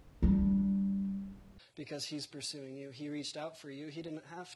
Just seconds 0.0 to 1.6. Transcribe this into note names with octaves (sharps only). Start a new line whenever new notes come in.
G3 D4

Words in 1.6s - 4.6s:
because he's pursuing you. He reached out for you. He didn't have